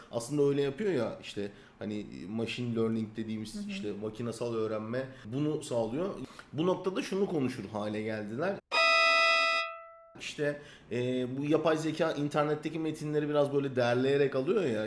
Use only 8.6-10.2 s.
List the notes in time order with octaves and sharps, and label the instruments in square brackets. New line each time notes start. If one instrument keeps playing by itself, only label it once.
[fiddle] E5 D#6